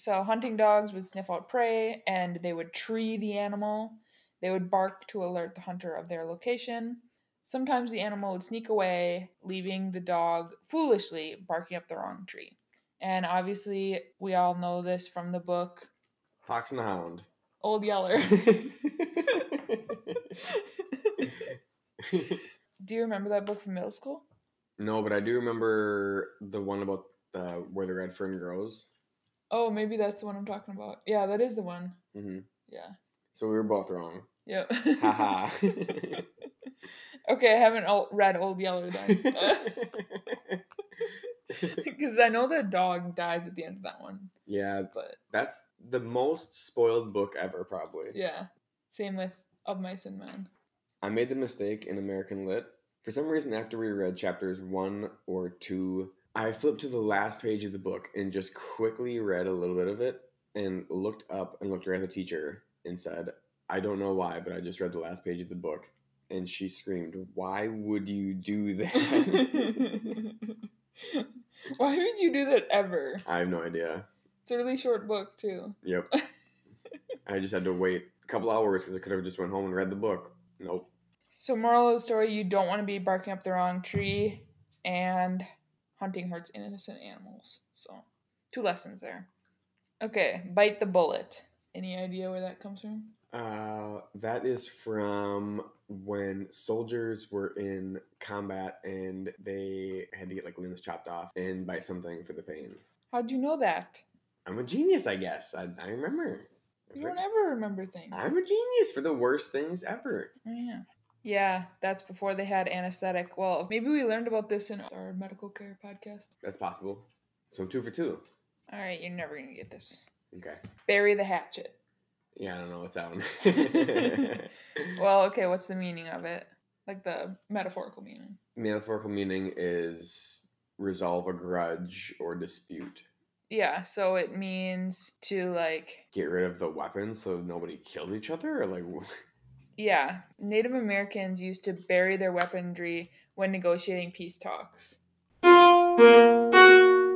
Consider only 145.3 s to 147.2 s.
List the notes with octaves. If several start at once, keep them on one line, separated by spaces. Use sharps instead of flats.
F4
A#3
F#4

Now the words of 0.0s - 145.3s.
so hunting dogs would sniff out prey and they would tree the animal. They would bark to alert the hunter of their location. Sometimes the animal would sneak away, leaving the dog foolishly barking up the wrong tree. And obviously, we all know this from the book Fox and the Hound. Old Yeller. Do you remember that book from middle school? no, but I do remember the one about uh, where the red fern grows. Oh, maybe that's the one I'm talking about. Yeah, that is the one. hmm Yeah. So we were both wrong. Yep. Haha. okay, I haven't read Old Yeller then. Because I know the dog dies at the end of that one. yeah, But that's the most spoiled book ever, probably. yeah, same with Of Mice and Men. I made the mistake in American Lit. For some reason, after we read chapters one or two, I flipped to the last page of the book and just quickly read a little bit of it and looked up and looked right at the teacher and said, I don't know why, but I just read the last page of the book. And she screamed, Why would you do that? Why would you do that ever? I have no idea. It's a really short book too. Yep. I just had to wait a couple hours because I could have just went home and read the book. Nope. So, moral of the story: you don't want to be barking up the wrong tree, and hunting hurts innocent animals. So, two lessons there. Okay, bite the bullet. Any idea where that comes from? Uh, that is from when soldiers were in combat and they had to get like limbs chopped off and bite something for the pain. How'd you know that? I'm a genius, I guess. I, I remember. You don't ever remember things. I'm a genius for the worst things ever. Oh, yeah. Yeah, that's before they had anesthetic. Well, maybe we learned about this in our medical care podcast. That's possible. So I'm two for two. All right, you're never gonna get this. Okay. Bury the hatchet. Yeah, I don't know what's that one. Well, okay, what's the meaning of it? Like the metaphorical meaning. Metaphorical meaning is resolve a grudge or dispute. Yeah, so it means to like Get rid of the weapons so nobody kills each other, or like Yeah, Native Americans used to bury their weaponry when negotiating peace talks.